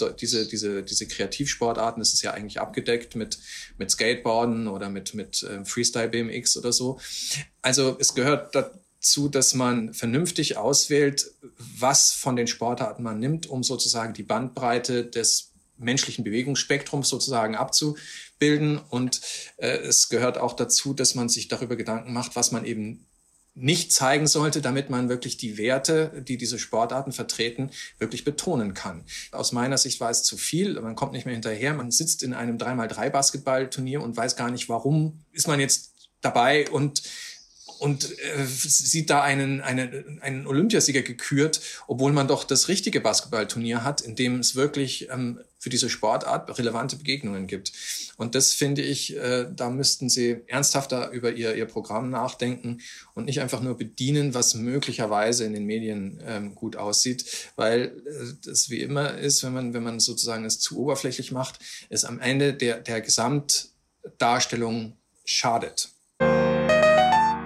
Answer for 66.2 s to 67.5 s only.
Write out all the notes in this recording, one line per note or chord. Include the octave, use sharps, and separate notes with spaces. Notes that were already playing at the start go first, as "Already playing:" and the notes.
Already playing: D#2 D#3 F#3 A#3 C5
D#5
D#5
F#5
A5